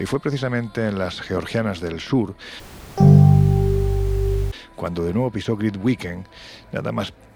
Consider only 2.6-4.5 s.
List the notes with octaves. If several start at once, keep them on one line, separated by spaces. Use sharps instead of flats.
G1 G4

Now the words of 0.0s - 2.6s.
Y fue precisamente en las Georgianas del Sur,